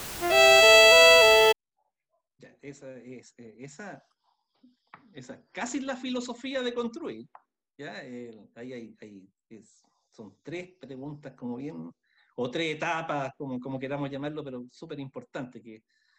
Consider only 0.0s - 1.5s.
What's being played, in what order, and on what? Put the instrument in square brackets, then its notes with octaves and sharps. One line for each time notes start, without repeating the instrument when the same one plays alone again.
[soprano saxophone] F4
[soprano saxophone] G4 [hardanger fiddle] E5
[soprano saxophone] A4
B4
A4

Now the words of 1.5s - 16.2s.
Ya, esa es esa, esa casi la filosofía de construir. ¿ya? ahí, ahí, ahí es, son tres preguntas como bien, o tres etapas, como, como queramos llamarlo, pero súper importante, que